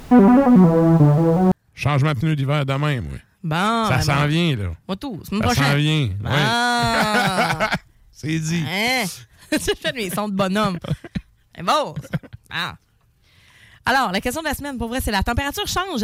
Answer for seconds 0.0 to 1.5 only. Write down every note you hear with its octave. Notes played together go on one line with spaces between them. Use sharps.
B3
G3
B3
C#4
B3
F#3
E3
D3
E3
F#3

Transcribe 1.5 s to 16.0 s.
changement de pneu d'hiver demain, moi. Bon. ça ben s'en vient, là. Moi, tout. Semaine Ça s'en vient. Ah! C'est dit. Hein? Tu fais mes sons de bonhomme. C'est bon. Ah. Alors, la question de la semaine, pour vrai, c'est la température change.